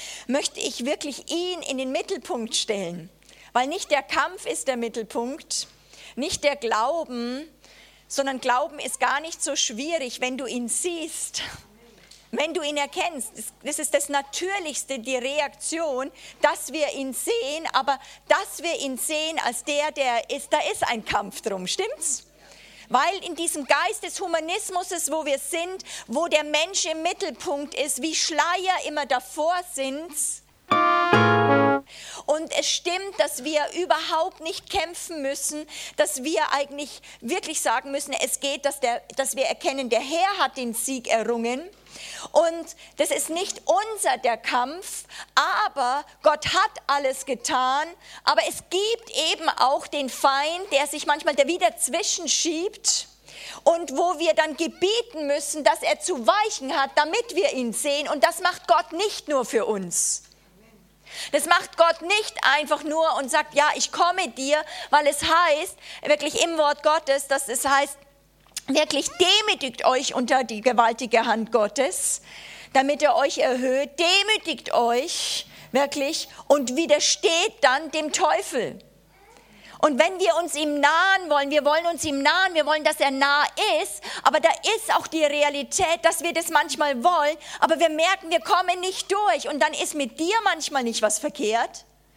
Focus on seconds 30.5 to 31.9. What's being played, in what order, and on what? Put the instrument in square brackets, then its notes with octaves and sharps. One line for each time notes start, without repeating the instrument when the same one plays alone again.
[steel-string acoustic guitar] D#4 [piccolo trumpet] F4 [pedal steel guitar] D6
[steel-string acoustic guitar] A2 A#4 B4 [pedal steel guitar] G#4 F5 C#6
[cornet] C#4